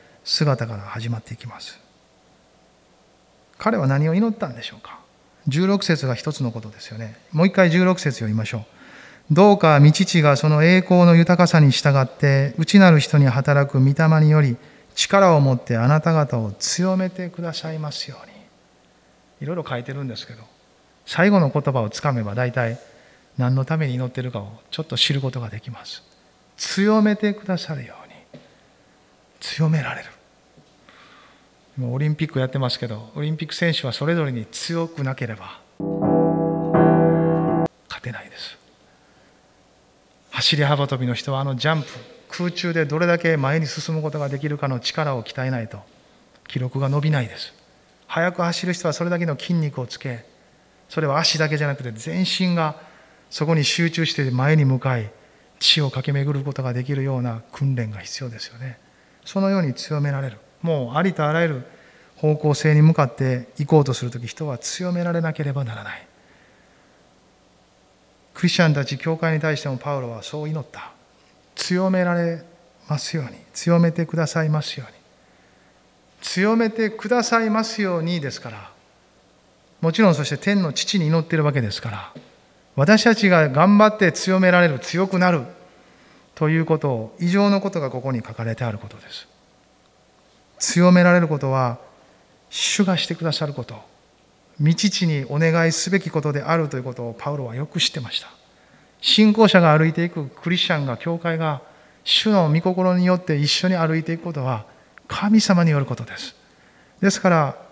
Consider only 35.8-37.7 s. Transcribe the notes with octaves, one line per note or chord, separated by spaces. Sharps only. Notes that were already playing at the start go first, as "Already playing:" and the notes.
Already playing: G1 G2 E3
G1 G2 E3
G1 G2 E3
E3